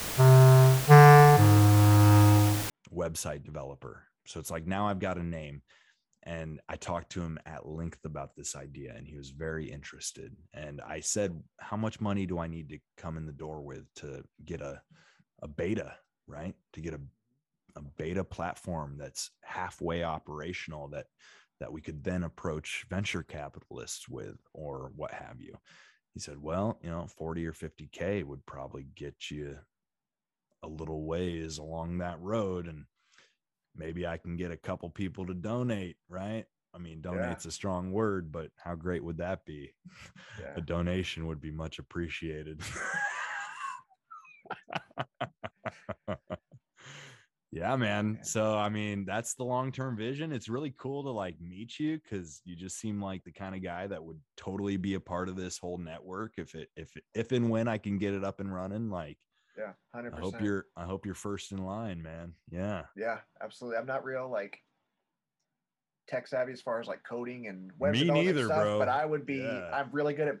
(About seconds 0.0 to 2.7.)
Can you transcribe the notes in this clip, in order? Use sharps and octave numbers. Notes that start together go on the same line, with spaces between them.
C3
D3
G#2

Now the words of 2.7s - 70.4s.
website developer. So it's like now I've got a name and I talked to him at length about this idea and he was very interested. And I said, How much money do I need to come in the door with to get a, a beta, right? To get a, a beta platform that's halfway operational that that we could then approach venture capitalists with or what have you. He said, Well, you know, 40 or 50K would probably get you a little ways along that road. And maybe I can get a couple people to donate, right? I mean, donate's a strong word, but how great would that be? Yeah. A donation would be much appreciated. yeah, man. So, I mean, that's the long term vision. It's really cool to like meet you because you just seem like the kind of guy that would totally be a part of this whole network if it, if, if and when I can get it up and running. Like, Yeah. Hundred I hope you're, I hope you're first in line, man. Yeah. Yeah, absolutely. I'm not real like tech savvy as far as like coding and web Me neither, stuff, bro. but I would be. Yeah. I'm really good at